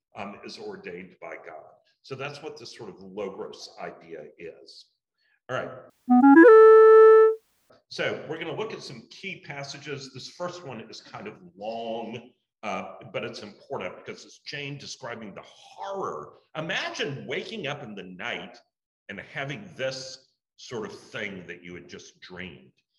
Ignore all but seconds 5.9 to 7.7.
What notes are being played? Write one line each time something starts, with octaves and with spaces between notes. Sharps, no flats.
B3
C#4
E4
B4
A4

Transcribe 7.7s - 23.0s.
so we're going to look at some key passages. This first one is kind of long, uh, but it's important because it's Jane describing the horror. Imagine waking up in the night and having this sort of thing that you had just dreamed.